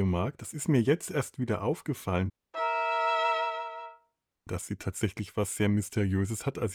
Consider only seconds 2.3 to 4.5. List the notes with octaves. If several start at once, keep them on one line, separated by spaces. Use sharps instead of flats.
A#4 E5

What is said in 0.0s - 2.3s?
mag. Das ist mir jetzt erst wieder aufgefallen,